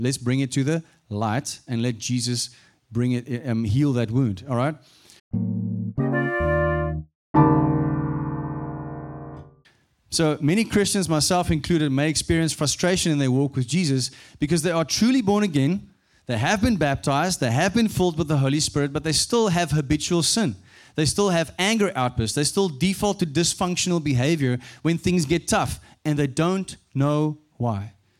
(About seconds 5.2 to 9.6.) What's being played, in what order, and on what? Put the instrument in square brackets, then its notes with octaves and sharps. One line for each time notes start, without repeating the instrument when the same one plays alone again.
[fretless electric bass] A2 F#3 A#3
[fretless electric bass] C#3 A#3 [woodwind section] G4 D#5
[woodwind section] F4 D5
[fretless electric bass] D#2 D#3
[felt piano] G#1 D#2 C#3 A5 B5 D6